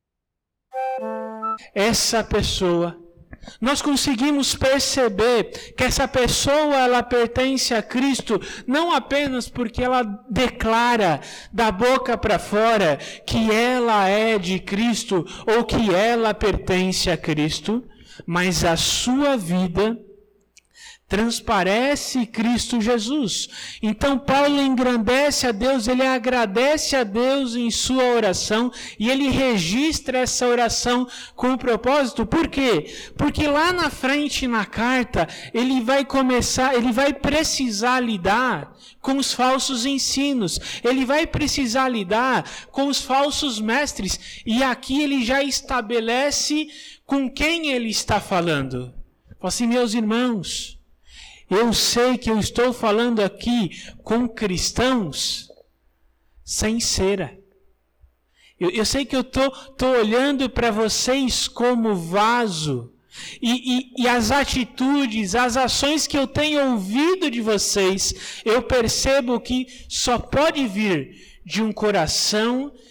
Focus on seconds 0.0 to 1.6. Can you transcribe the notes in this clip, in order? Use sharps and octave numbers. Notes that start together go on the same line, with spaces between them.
C5 G5
A3
E6